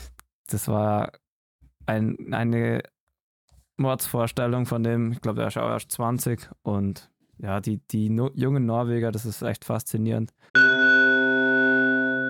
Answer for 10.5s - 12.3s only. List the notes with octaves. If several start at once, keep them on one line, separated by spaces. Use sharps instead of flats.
C3 F#6